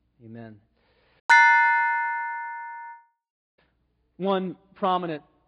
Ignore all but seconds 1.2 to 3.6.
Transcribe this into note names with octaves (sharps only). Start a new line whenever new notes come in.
A#5 F#6 A6 C7